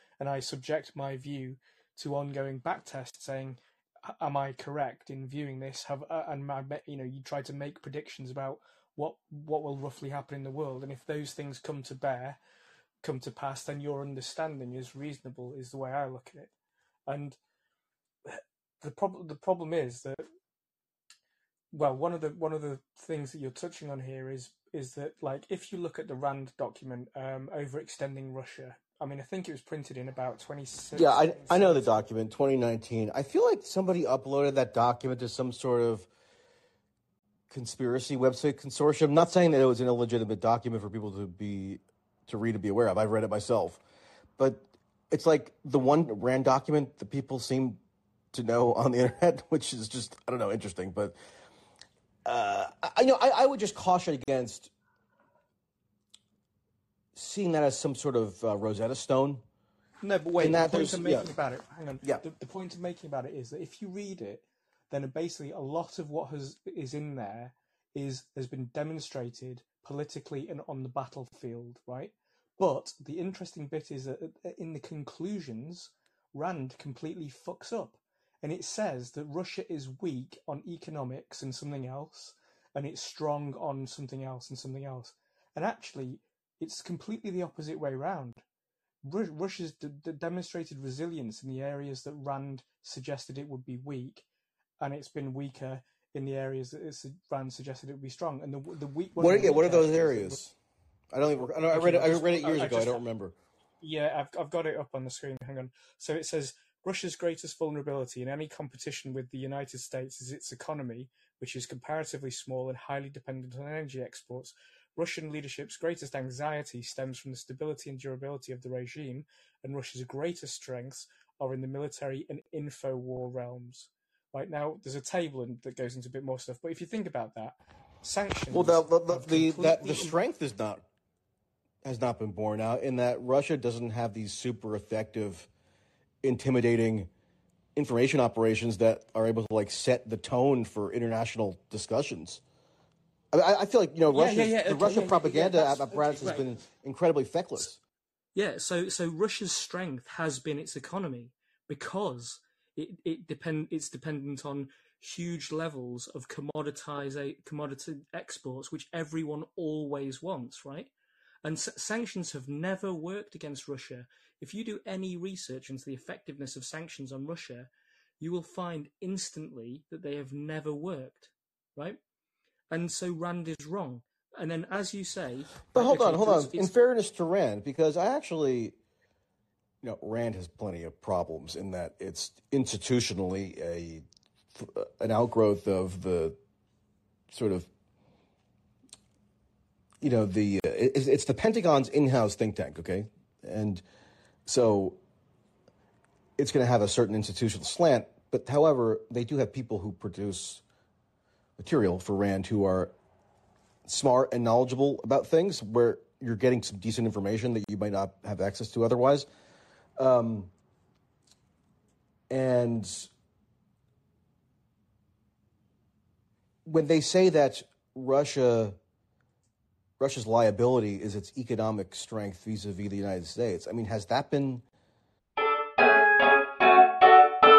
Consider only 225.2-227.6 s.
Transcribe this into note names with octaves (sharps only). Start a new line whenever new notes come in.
D4 A4
A3 C#4 G#4 G#5
C#4 E4 G#4
A3 C#4 F#4
D4 F#4 A4
D4 A4